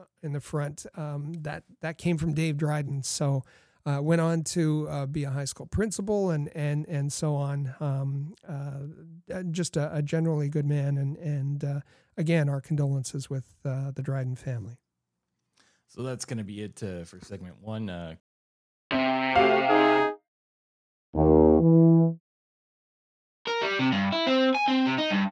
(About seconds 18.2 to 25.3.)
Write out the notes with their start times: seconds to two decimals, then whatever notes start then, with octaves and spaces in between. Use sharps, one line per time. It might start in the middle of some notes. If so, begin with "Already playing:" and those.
18.92 C3 C4
19.36 A3 F#4 G4 F5
19.70 D#4 G#4
21.15 D#2
21.60 E3
23.47 A#4
23.62 G3
23.79 C3
23.92 G2
24.12 E4
24.27 C4
24.55 G#5
24.68 C4
24.86 C3
24.98 D#4
25.11 G2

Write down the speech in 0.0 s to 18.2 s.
in the front. Um, that that came from Dave Dryden. So uh, went on to uh, be a high school principal and and and so on. Um, uh, just a, a, generally good man, and and uh, again, our condolences with uh, the Dryden family. So that's going to be it uh, for segment one.